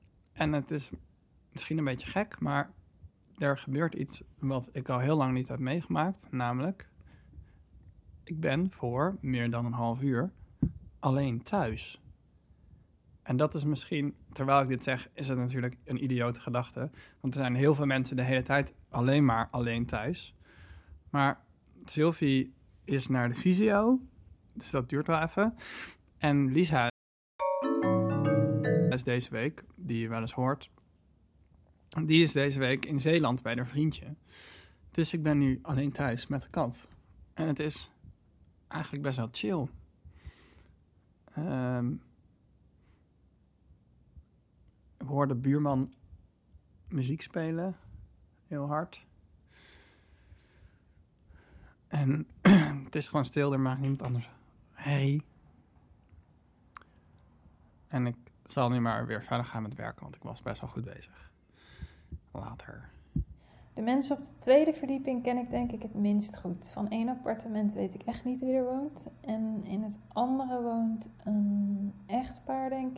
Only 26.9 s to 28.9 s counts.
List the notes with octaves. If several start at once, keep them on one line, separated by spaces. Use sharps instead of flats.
C#5 D5 A#5 C#6
C4 C#4 E4 A4
A2 F#3 C#5 B5 C#6
D3 G#3 D4
A#2 D3 D#4 C#5 G6
D#3 F3 A4 B4 A6